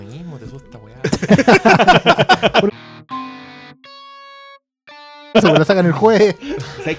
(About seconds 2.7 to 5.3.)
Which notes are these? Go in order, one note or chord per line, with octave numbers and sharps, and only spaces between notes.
A#2 D#3
D3 B3 C4 C6
C#5
D5 A5